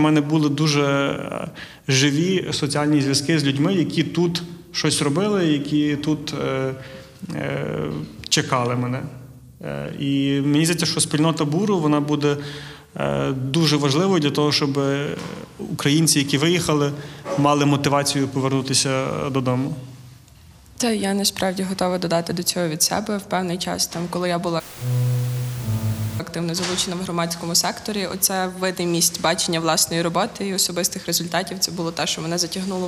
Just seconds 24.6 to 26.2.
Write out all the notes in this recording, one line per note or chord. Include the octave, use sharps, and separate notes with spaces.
B2
G#1 A2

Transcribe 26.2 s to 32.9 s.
активно залучена в громадському секторі. Оце видимість бачення власної роботи і особистих результатів. Це було те, що мене затягнуло